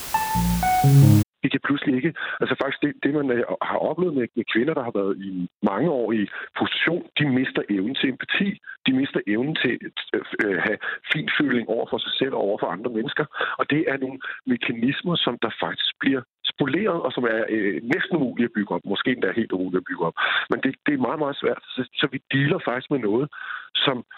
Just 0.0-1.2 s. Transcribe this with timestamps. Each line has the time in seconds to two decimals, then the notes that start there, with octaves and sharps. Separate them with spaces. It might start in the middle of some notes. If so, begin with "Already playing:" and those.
0.14 A5
0.35 A#1
0.63 F#5
0.84 C#3
1.02 G#2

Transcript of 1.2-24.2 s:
det kan pludselig ikke... Altså faktisk det, det man øh, har oplevet med, med kvinder, der har været i mange år i position, de mister evnen til empati. De mister evnen til øh, øh, at øh, have finføling over for sig selv og over for andre mennesker. Og det er nogle mekanismer, som der faktisk bliver spoleret, og som er øh, næsten umuligt at bygge op. Måske endda helt umuligt at bygge op. Men det, det er meget, meget svært. Så, så vi dealer faktisk med noget, som